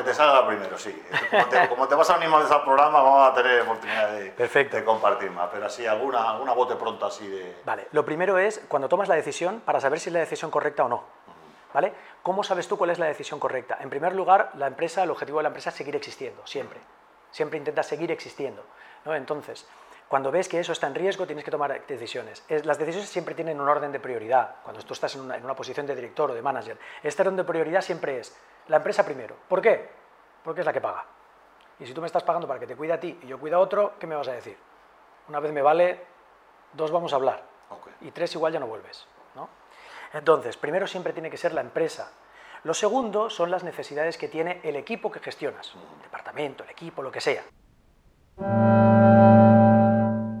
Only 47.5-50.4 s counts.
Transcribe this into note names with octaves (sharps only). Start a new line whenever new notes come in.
A2 G3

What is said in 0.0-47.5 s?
que te salga primero, sí. Como te, vas a animar al programa, vamos a tener oportunidad de, de, compartir más. Pero así, alguna, alguna bote pronto así de... Vale, lo primero es cuando tomas la decisión para saber si es la decisión correcta o no. ¿Vale? ¿Cómo sabes tú cuál es la decisión correcta? En primer lugar, la empresa, el objetivo de la empresa es seguir existiendo, siempre. Siempre intenta seguir existiendo. ¿no? Entonces, cuando ves que eso está en riesgo, tienes que tomar decisiones. Las decisiones siempre tienen un orden de prioridad. Cuando tú estás en una, posición de director o de manager, este orden de prioridad siempre es la empresa primero. ¿Por qué? Porque es la que paga. Y si tú me estás pagando para que te cuide a ti y yo cuida a otro, ¿qué me vas a decir? Una vez me vale, dos vamos a hablar. Y tres igual ya no vuelves. ¿no? Entonces, primero siempre tiene que ser la empresa. Lo segundo son las necesidades que tiene el equipo que gestionas, el departamento, el equipo, lo que sea.